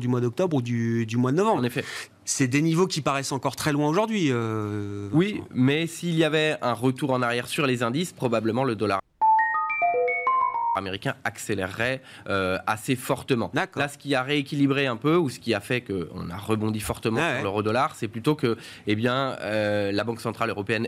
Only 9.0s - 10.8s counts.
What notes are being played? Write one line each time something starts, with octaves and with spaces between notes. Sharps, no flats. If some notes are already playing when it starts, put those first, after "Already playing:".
A5
A#6
D#6
D7
F5
B4
C#7
C6
B5
A#5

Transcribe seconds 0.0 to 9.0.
du mois d'octobre ou du, du mois de novembre. En effet c'est des niveaux qui paraissent encore très loin aujourd'hui. Euh, oui, mais s'il y avait un retour en arrière sur les indices, probablement le dollar